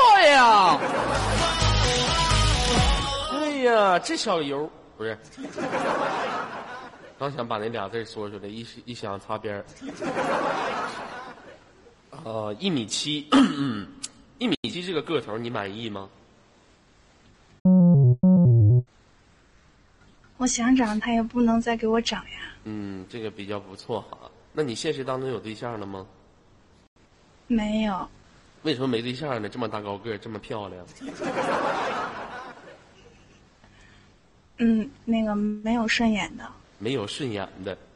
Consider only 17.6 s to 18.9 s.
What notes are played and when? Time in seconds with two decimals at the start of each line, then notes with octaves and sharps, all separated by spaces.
17.65 F#3
17.80 F3
17.94 C#3
18.04 B2
18.23 F#3
18.37 F3
18.45 B2
18.51 A#2
18.61 G#2
18.70 B2